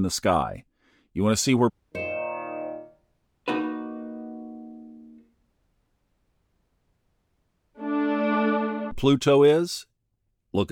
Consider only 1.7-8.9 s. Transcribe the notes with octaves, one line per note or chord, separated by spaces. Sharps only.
A#2 D#3 C5 D#5 C#7 E7
A#3 D#4 F#4 B4
A3 D4